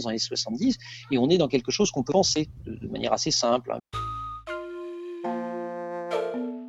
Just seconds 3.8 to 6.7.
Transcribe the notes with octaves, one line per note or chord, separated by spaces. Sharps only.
A1 D#6
F4 D#5 C6 F6
F3 A#3 F5 A5
A4 A#4 D5 E5
B3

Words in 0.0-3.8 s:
dans les 70 et on est dans quelque chose qu'on peut penser de, de, manière assez simple, hein,